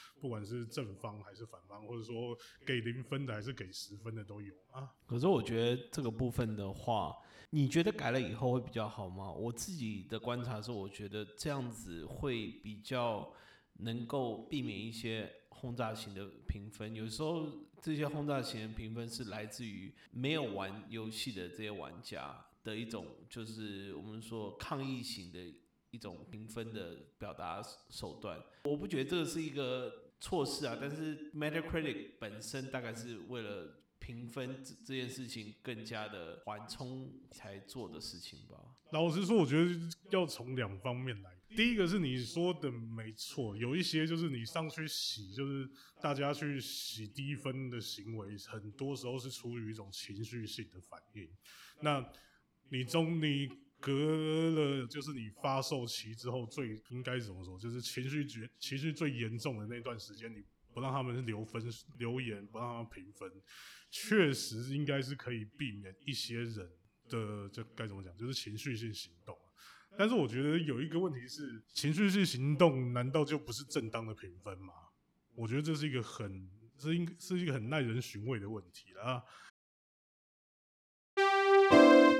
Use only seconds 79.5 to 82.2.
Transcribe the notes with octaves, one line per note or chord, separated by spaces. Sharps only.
G4
B3 D4 E4 C5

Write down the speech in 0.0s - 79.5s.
不管是正方还是反方，或者说给零分的还是给十分的都有啊。可是我觉得这个部分的话，你觉得改了以后会比较好吗？我自己的观察是，我觉得这样子会比较能够避免一些轰炸型的评分。有时候这些轰炸型的评分是来自于没有玩游戏的这些玩家。的一种就是我们说抗议型的一种评分的表达手段，我不觉得这个是一个错事啊。但是 Metacritic 本身大概是为了评分这这件事情更加的缓冲才做的事情吧。老实说，我觉得要从两方面来。第一个是你说的没错，有一些就是你上去洗，就是大家去洗低分的行为，很多时候是出于一种情绪性的反应。那你中你隔了，就是你发售期之后最应该怎么说？就是情绪绝情绪最严重的那段时间，你不让他们留分留言，不让他们评分，确实应该是可以避免一些人的这该怎么讲？就是情绪性行动。但是我觉得有一个问题是，情绪性行动难道就不是正当的评分吗？我觉得这是一个很是应是一个很耐人寻味的问题了，